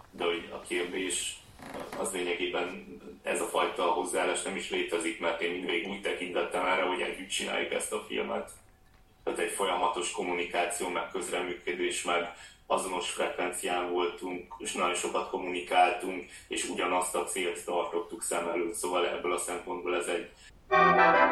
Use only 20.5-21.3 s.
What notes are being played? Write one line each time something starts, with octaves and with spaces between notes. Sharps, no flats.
F2 F#4 G4 D#5 D6
E4 B4 E5 G5 A5
C4 D4 E4 B4 C5 B5